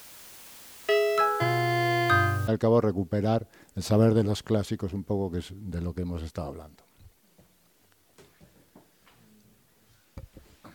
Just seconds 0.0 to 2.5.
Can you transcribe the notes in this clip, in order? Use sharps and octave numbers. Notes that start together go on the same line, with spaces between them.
G#4 E5
B4 G#5 E6 G#6
B2 F4
G2 D#6 G6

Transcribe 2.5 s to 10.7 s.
al cabo recuperar el saber de los clásicos un poco que es de lo que hemos estado hablando.